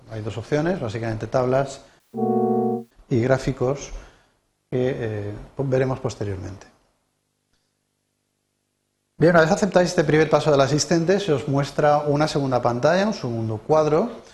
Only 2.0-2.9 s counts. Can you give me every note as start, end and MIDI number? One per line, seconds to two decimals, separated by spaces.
2.16 2.75 47
2.16 2.75 57
2.16 2.75 58
2.16 2.75 66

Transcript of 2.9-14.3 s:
y gráficos que eh, veremos posteriormente. Bien, una vez aceptáis este primer paso del asistente, se os muestra una segunda pantalla, un segundo cuadro,